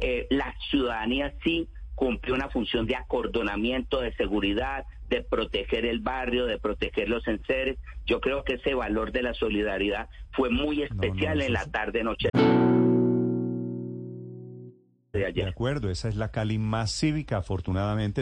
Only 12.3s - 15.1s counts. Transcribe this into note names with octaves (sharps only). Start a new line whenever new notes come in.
B2 F#3 C#4 E4 A4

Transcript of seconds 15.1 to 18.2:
de ayer. De acuerdo, esa es la Cali más cívica, afortunadamente.